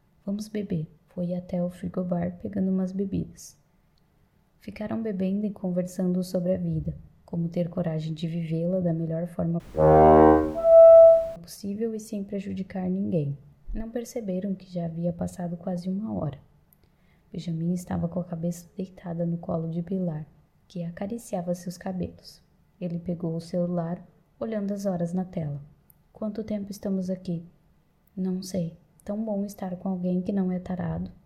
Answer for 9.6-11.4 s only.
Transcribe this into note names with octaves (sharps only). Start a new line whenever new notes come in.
D#2
E5